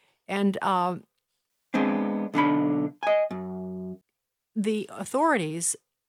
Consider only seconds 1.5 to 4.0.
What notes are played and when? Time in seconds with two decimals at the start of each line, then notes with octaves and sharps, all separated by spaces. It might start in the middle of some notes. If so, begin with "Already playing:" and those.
1.74 G#3 B3 C4 D4
2.34 B1 D3 D4 B5
3.03 D#5 G#5
3.31 F#2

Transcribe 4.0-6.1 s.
the authorities